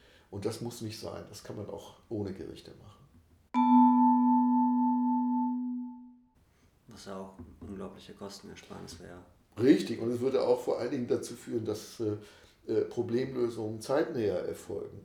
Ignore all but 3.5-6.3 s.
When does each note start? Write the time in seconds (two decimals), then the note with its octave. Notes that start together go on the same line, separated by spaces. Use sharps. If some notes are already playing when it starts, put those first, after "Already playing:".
3.54 B3 A5